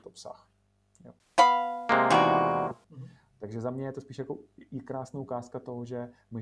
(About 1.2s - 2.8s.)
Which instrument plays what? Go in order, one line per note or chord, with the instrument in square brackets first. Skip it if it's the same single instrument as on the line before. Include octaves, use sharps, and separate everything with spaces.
[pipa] B3 F5 B5
[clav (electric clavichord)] C3 G#3 A#3
[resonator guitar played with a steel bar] E2 F#4 D5 [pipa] D#3 E3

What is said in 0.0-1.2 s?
obsah. Jo.